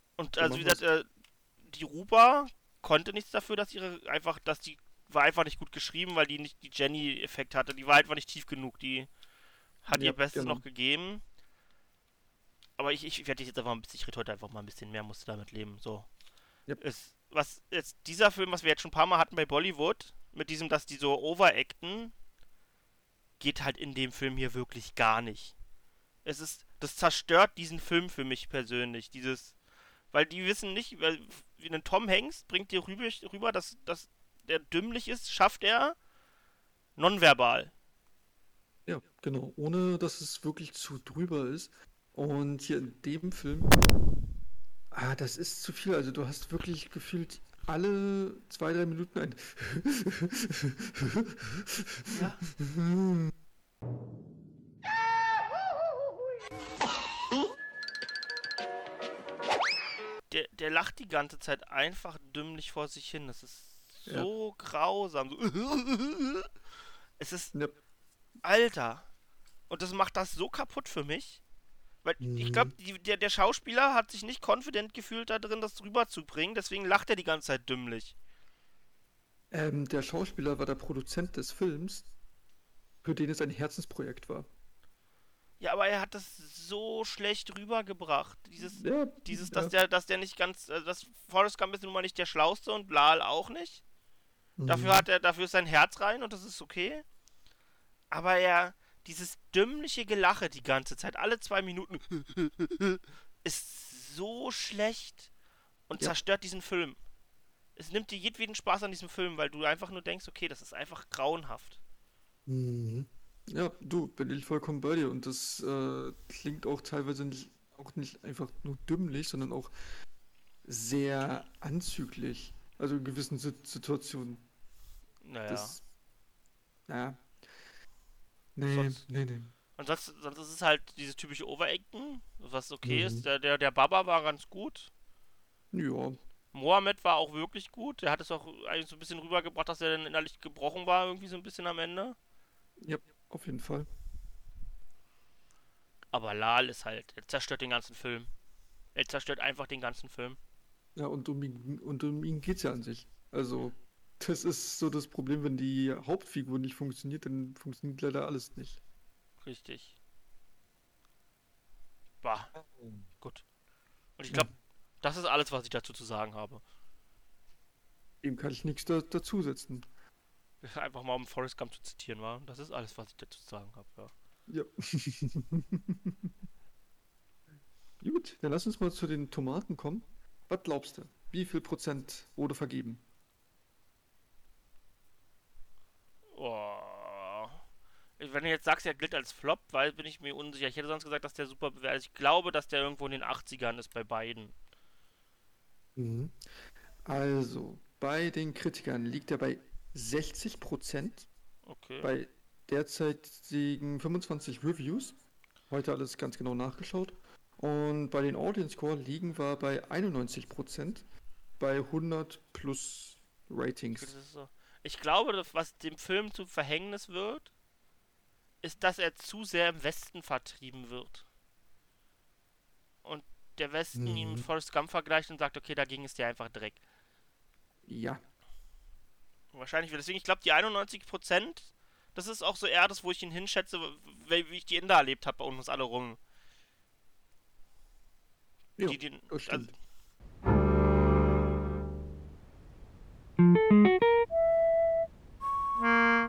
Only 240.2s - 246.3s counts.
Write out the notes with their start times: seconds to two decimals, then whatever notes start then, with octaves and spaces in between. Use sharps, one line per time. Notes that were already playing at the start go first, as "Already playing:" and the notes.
240.43 D2 G3
243.39 F3
243.55 A4
243.71 G#3
243.85 F#4
244.02 A#4
244.30 E5
245.42 C#6
245.78 A#3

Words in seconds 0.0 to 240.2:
Und So also wie gesagt, äh, die Rupa konnte nichts dafür, dass ihre einfach, dass die war einfach nicht gut geschrieben, weil die nicht die Jenny-Effekt hatte. Die war einfach nicht tief genug. Die hat Ja, ihr Bestes genau. noch gegeben. Aber ich, ich werde jetzt einfach ein bisschen, ich rede heute einfach mal ein bisschen mehr, musste damit leben. So. Ja. Es, was jetzt dieser Film, was wir jetzt schon ein paar Mal hatten bei Bollywood, mit diesem, dass die so overacten, geht halt in dem Film hier wirklich gar nicht. Es ist, das zerstört diesen Film für mich persönlich. Dieses, weil die wissen nicht, weil wie ein Tom Hanks bringt dir rüber, rüber dass, dass der dümmlich ist, schafft er nonverbal. Ja, genau. Ohne dass es wirklich zu drüber ist. Und hier in dem Film, ah, das ist zu viel. Also du hast wirklich gefühlt alle zwei, drei Minuten ein. Der, der lacht die ganze Zeit einfach dümmlich vor sich hin. Das ist so grausam. So es ist Ja, Alter. Und das macht das so kaputt für mich. Weil ich glaube, der, der Schauspieler hat sich nicht confident gefühlt da drin, das rüberzubringen. Deswegen lacht er die ganze Zeit dümmlich. ähm, der Schauspieler war der Produzent des Films, für den es ein Herzensprojekt war. Ja, aber er hat das so schlecht rübergebracht. Dieses, Ja, dieses, ja. dass der, dass der nicht ganz, also das Forrest Gump ist nun mal nicht der Schlauste und Lal auch nicht. Dafür hat er, dafür ist sein Herz rein und das ist okay. Aber er, dieses dümmliche Gelache die ganze Zeit, alle zwei Minuten, ist so schlecht und Ja. zerstört diesen Film. Es nimmt dir jedweden Spaß an diesem Film, weil du einfach nur denkst, okay, das ist einfach grauenhaft. Mhm. Ja, du, bin ich vollkommen bei dir und das äh, klingt auch teilweise nicht, auch nicht einfach nur dümmlich, sondern auch sehr anzüglich. Also in gewissen Sit- Situationen. Naja. Das, ja. Nee, Sonst- nee, nee. Und sonst, sonst ist es halt dieses typische Overacten, was okay Mhm. ist. Der, der, der Baba war ganz gut. Ja, Mohammed war auch wirklich gut. Der hat es auch eigentlich so ein bisschen rübergebracht, dass er dann innerlich gebrochen war, irgendwie so ein bisschen am Ende. ja, auf jeden Fall. Aber Lal ist halt, er zerstört den ganzen Film. Er zerstört einfach den ganzen Film. Ja, und um ihn, und um ihn geht's ja an sich. Also, das ist so das Problem, wenn die Hauptfigur nicht funktioniert, dann funktioniert leider alles nicht. Richtig. Bah. Gut. Und ich glaube, das ist alles, was ich dazu zu sagen habe. Dem kann ich nichts da, dazusetzen. Einfach mal um Forrest Gump zu zitieren, war. Das ist alles, was ich dazu zu sagen habe, ja. Ja. Gut, dann lass uns mal zu den Tomaten kommen. Was glaubst du? Wie viel Prozent wurde vergeben? Oh. Wenn du jetzt sagst, er gilt als Flop, weil bin ich mir unsicher. Ich hätte sonst gesagt, dass der super bewertet ist. Ich glaube, dass der irgendwo in den 80ern ist bei beiden. Mhm. Also, bei den Kritikern liegt er bei 60 Prozent, Okay. bei derzeitigen 25 Reviews. Heute alles ganz genau nachgeschaut. Und bei den Audience Score liegen wir bei 91 Prozent, bei 100 plus Ratings. Ich glaube, was dem Film zu Verhängnis wird, ist, dass er zu sehr im Westen vertrieben wird. Und der Westen ihn mit Mhm. Forrest Gump vergleicht und sagt, okay, da ging es dir einfach Dreck. Ja, Wahrscheinlich, deswegen, ich glaube, die 91%, das ist auch so eher das, wo ich ihn hinschätze, wie ich die Inder erlebt habe bei uns alle rum. ja, die den, das also,